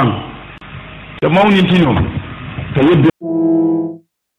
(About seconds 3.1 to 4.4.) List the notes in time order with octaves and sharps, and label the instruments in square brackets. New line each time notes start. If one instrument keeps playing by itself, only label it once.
[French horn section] G#2 E3 F3 E4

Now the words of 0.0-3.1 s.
an to mawnintino ta yeddu